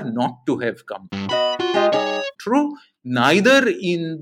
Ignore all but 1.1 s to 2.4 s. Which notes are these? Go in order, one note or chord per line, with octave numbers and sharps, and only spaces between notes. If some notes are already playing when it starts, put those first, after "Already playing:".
G2
B3 F#4 D#5 B5
F4 F#4
G#3 G4 D#5
G3 D#4 G#4 C#5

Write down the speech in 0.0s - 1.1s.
not to have come